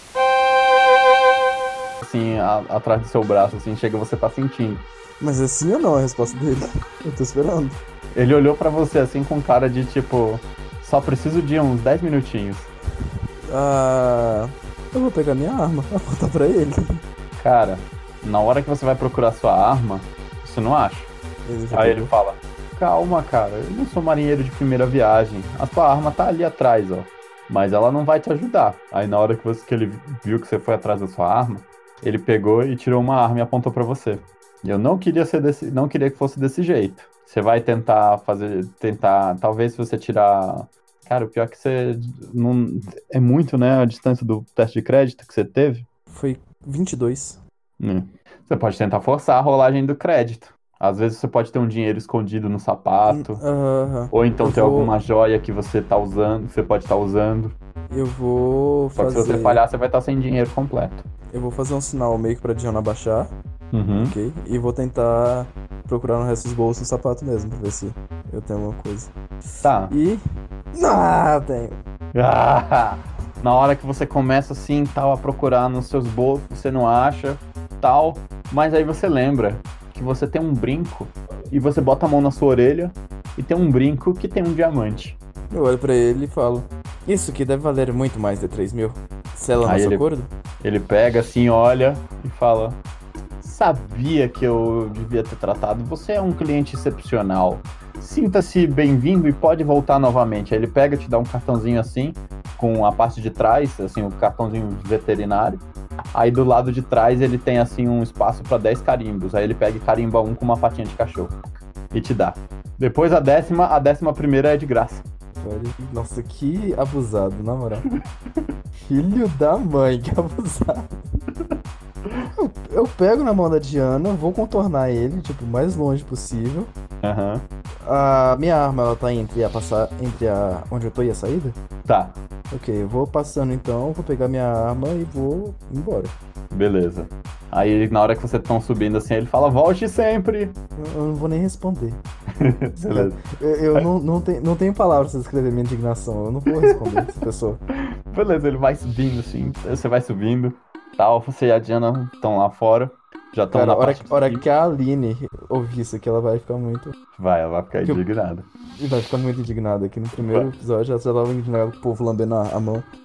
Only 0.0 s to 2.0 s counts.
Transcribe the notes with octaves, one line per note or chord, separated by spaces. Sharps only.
C5 G5